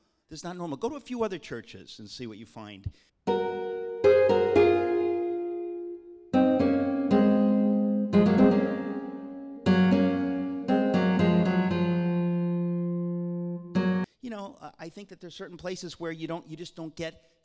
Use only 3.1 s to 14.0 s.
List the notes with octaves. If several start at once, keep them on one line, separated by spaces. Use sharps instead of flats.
F#4 A#4
G#4 C5
F#4 A#4
F4 G#4
C4 D#4
A#3 C#4
G#3 C4
F3 G#3
F#3 A#3
G#3 C4
A#3 C#4
F#3 A#3
A#3 C#4
G#3 C4
F#3 A#3
F3 G#3
F#3
F3
F#3 A#3